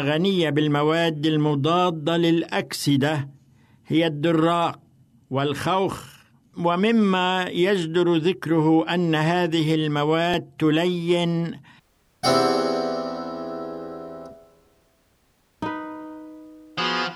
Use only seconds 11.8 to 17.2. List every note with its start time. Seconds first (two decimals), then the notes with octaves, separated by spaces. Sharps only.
12.24 E2 E3 C4 D4 G4 F#5
15.62 D#4 B4
16.78 F3 B3 F#4 G#4